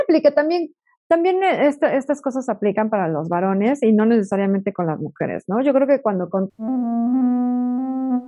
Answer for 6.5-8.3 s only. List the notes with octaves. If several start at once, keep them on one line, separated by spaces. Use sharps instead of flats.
A3
C4
B3
A#3
B3
C4
B3
C4
B3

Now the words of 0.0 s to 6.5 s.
aplique, también, también estas cosas aplican para los varones y no necesariamente con las mujeres, ¿no? Yo creo que cuando,